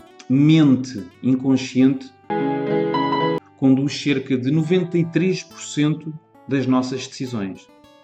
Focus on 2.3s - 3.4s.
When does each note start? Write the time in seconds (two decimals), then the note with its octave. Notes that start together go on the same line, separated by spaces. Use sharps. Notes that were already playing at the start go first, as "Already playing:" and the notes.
Already playing: E3 G#3 G#5
2.40 C#3
2.67 E3 G#3
2.93 C#3 B5
3.12 B5
3.20 E3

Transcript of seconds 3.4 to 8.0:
conduz cerca de 93% das nossas decisões.